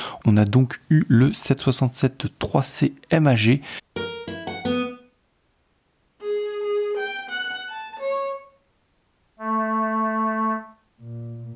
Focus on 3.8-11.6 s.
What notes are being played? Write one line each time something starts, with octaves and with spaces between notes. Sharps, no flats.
A#4
E4
F#5
B3
G#4
G#4
G5
F#5
A5
C#5
A3
A#2